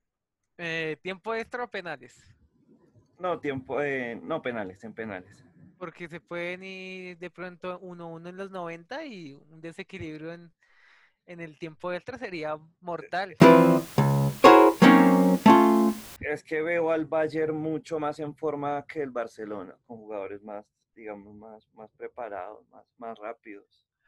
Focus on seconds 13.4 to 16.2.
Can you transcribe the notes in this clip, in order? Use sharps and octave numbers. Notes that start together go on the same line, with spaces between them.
E3 F3 C4 E4 B4 D5
C#2
E4 F#4 G#4 A#4 C5 C#5
F#3 A#3 C4 C#4 D#4
A3 C#4 F4